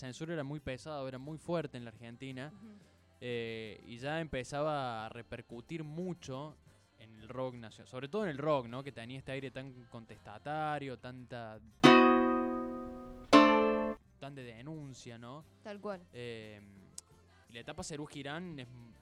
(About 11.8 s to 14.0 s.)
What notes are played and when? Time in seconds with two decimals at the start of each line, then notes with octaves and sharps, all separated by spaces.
11.84 B3 E4 F#4 C5 D#5
13.33 A3 D4 A4 C5 D5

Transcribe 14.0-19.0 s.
tan de denuncia, ¿no? Tal cual. Eh, y la etapa Cerú Girán es-